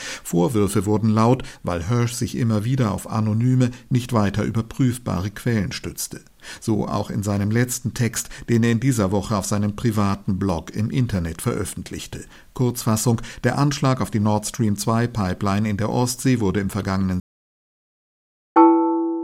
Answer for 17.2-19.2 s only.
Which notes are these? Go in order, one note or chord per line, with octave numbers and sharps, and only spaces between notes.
E4 B4 G5 A5 C#6 E6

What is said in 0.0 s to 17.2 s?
Vorwürfe wurden laut, weil Hirsch sich immer wieder auf anonyme, nicht weiter überprüfbare Quellen stützte. So auch in seinem letzten Text, den er in dieser Woche auf seinem privaten Blog im Internet veröffentlichte. Kurzfassung, der Anschlag auf die Nord Stream 2 Pipeline in der Ostsee wurde im vergangenen